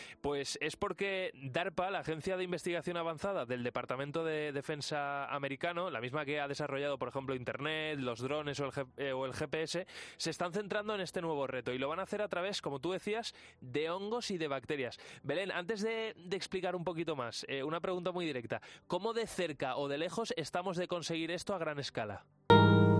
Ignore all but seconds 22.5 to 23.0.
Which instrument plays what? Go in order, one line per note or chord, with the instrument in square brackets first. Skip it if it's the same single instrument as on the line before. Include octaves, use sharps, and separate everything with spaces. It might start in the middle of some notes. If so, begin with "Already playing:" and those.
Already playing: [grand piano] G#2 E3 G3 [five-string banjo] A#4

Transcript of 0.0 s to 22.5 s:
Pues es porque DARPA, la Agencia de Investigación Avanzada del Departamento de Defensa americano, la misma que ha desarrollado, por ejemplo, Internet, los drones o el, eh, GPS, se están centrando en este nuevo reto y lo van a hacer a través, como tú decías, de hongos y de bacterias. Belén, antes de, explicar un poquito más, eh, una pregunta muy directa. ¿Cómo de cerca o de lejos estamos de conseguir esto a gran escala?